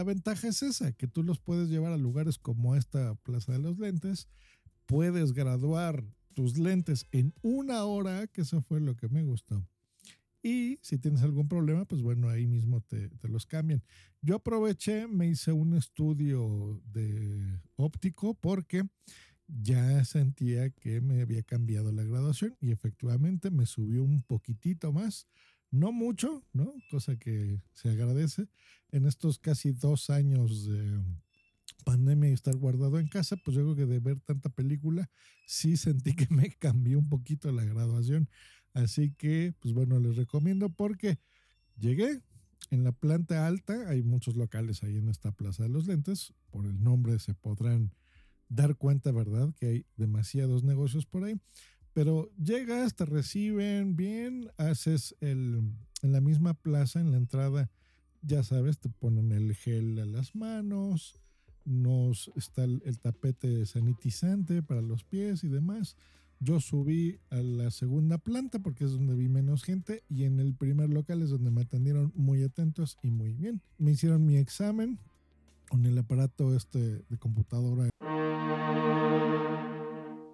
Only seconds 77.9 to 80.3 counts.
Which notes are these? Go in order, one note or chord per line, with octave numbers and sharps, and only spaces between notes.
D#3 A#3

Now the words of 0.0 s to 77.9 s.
ventaja es esa, que tú los puedes llevar a lugares como esta Plaza de los Lentes, puedes graduar tus lentes en una hora, que eso fue lo que me gustó. Y si tienes algún problema, pues bueno, ahí mismo te, te, los cambian. Yo aproveché, me hice un estudio de óptico porque ya sentía que me había cambiado la graduación y efectivamente me subió un poquitito más, no mucho, ¿no? Cosa que se agradece. En estos casi dos años de pandemia y estar guardado en casa, pues yo creo que de ver tanta película, sí sentí que me cambió un poquito la graduación. Así que, pues bueno, les recomiendo porque llegué en la planta alta, hay muchos locales ahí en esta Plaza de los Lentes, por el nombre se podrán dar cuenta, ¿verdad? Que hay demasiados negocios por ahí. Pero llegas, te reciben bien, haces el, en la misma plaza, en la entrada, ya sabes, te ponen el gel a las manos, nos está el, tapete sanitizante para los pies y demás. Yo subí a la segunda planta porque es donde vi menos gente y en el primer local es donde me atendieron muy atentos y muy bien. Me hicieron mi examen, con el aparato este de computadora